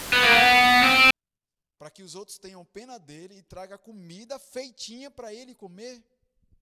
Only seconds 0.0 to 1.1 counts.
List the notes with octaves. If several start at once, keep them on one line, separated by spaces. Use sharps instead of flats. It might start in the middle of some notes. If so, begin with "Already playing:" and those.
B3
A#3
B3
C4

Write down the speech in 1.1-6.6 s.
para que os outros tenham pena dele e traga comida feitinha para ele comer.